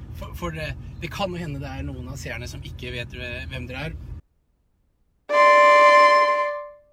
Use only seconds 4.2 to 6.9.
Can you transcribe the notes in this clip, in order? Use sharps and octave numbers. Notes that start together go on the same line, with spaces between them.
D5 C6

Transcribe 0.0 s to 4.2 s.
For, for det, det kan jo hende det er noen av seerne som ikke vet hvem dere er.